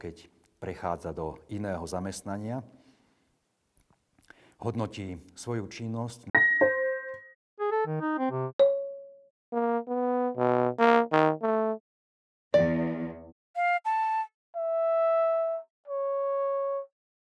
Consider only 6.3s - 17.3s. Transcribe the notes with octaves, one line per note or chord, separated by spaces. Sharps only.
A#6
C5
G#4
A4
D#3
D#4
C4
C3
C#5
A#3
B3
B2
A#3
D#3
A3
E2 D5
F5
A5
E5
C#5